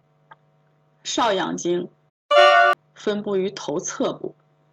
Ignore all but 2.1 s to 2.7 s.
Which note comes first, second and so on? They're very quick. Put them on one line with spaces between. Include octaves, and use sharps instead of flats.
D5 F5 F#4